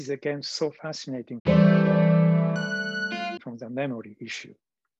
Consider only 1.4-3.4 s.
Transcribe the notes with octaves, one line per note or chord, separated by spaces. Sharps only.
E3 G3 A3 C5 D5
D5
F#6
F4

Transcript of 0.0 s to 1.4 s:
is again so fascinating